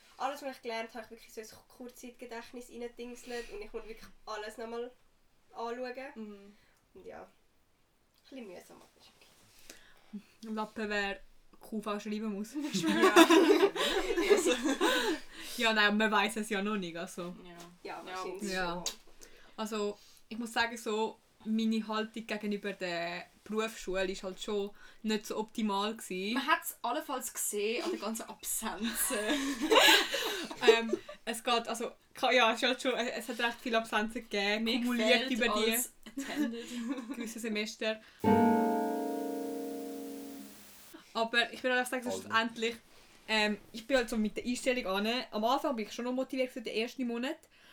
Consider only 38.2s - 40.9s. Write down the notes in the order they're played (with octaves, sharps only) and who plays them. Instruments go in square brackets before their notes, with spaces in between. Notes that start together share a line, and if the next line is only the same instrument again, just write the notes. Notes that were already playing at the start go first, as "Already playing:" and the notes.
[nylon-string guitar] G#3 A#3 C#4 D#4 A4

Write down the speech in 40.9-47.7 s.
Aber ich will auch sagen, schlussendlich, ähm, ich bin halt so mit der Einstellung an. Am Anfang bin ich schon noch motiviert für den ersten Monat.